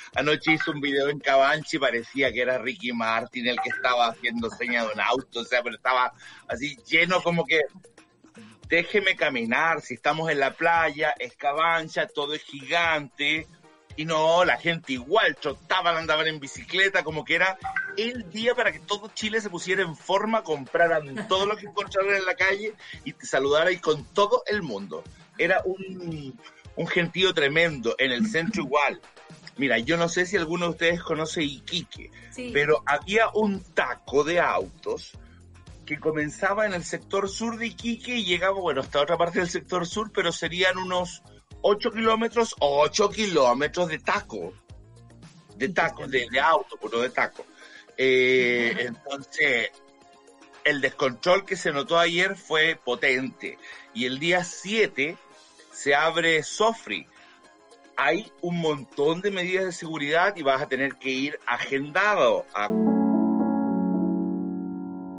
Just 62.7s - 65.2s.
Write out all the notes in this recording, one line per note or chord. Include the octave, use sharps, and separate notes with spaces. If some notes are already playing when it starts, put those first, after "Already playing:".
Already playing: F#3 A3 E4
C#4
E4
C#4
F#3
E4